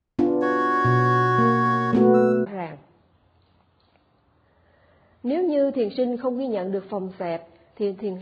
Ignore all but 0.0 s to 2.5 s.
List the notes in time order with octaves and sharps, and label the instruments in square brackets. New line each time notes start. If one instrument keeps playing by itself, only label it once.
[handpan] B3 D4 F4
[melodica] F#4 C#5
[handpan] B2
A#3
A3 B3 F#4
[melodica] E6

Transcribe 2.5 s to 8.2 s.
ràng. Nếu như thiền sinh không ghi nhận được phòng xẹp, thì thiền